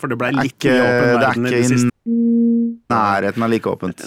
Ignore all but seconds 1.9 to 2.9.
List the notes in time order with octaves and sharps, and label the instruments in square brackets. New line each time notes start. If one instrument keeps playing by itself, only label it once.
[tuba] A#3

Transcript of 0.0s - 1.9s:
For det ble litt ikke, mye åpen verden det er ikke i siste.